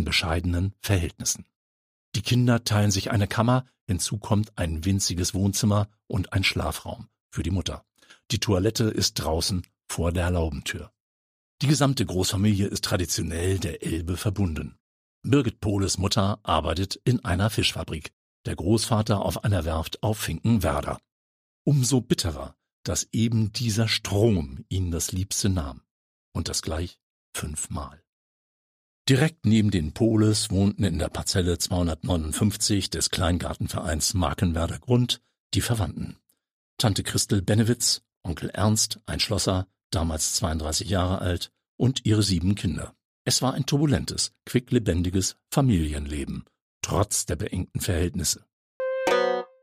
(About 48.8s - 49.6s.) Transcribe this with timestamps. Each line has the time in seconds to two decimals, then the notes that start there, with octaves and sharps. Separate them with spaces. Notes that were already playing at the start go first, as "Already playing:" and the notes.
Already playing: C5
49.07 F#3 B3